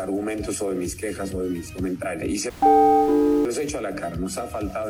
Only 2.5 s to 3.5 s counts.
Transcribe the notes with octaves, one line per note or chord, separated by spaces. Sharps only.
D4 A4 G5
D4 F4 A4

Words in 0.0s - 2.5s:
argumentos o de mis quejas o de mis comentarios. Y se